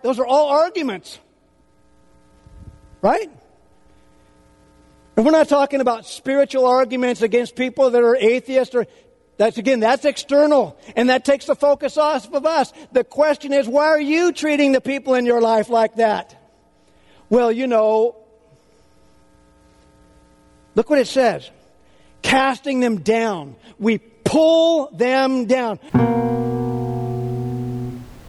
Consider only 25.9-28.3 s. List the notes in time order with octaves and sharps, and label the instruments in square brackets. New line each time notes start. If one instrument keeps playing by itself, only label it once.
[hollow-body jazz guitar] B2 A#3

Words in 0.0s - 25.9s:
Those are all arguments. Right? And we're not talking about spiritual arguments against people that are atheists or that's again, that's external. And that takes the focus off of us. The question is, why are you treating the people in your life like that? Well, you know, look what it says. Casting them down. We pull them down.